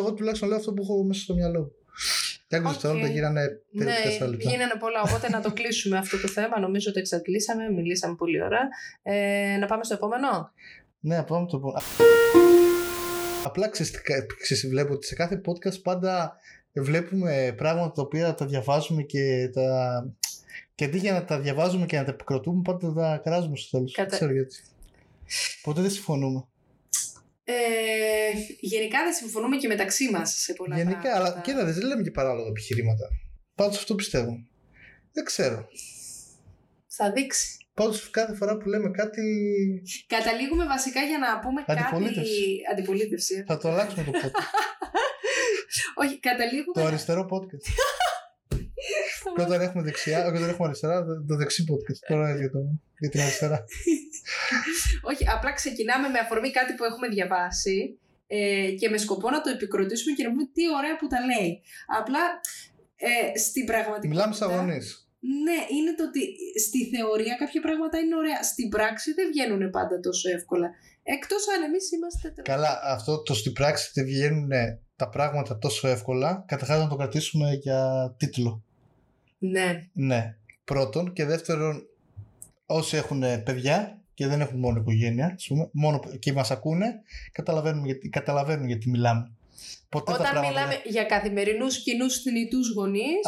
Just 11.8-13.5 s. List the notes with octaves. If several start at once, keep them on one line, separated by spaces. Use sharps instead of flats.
A#4
F4